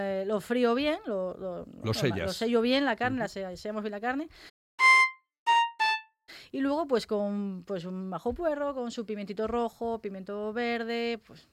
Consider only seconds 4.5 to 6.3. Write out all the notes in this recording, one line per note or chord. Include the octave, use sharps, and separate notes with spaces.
C6
A#5
A5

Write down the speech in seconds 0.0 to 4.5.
lo, lo frío bien, lo, lo, Lo sellas. lo sello bien la carne, la se- sellamos bien la carne,